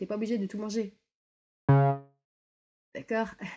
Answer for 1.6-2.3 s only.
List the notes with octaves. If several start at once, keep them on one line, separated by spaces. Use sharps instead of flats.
C#3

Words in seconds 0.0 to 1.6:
T'es pas obligé de tout manger.